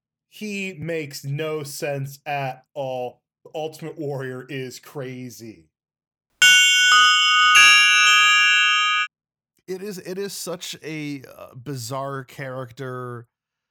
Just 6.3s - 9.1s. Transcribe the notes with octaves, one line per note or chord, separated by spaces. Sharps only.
F#6 C#7 F7 G7
D#6
G#6 D7 E7 F7
G7